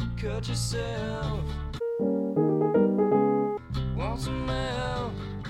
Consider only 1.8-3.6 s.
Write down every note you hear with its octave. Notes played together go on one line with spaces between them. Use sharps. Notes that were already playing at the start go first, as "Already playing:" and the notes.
Already playing: A#4
G3 A#3 C#4
D#3 A#3 D#4 G#4
G4
G#4
G3 B3 D#4 A#4
G#4
C#3 G#3 B3 G#4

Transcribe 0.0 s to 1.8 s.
cut yourself.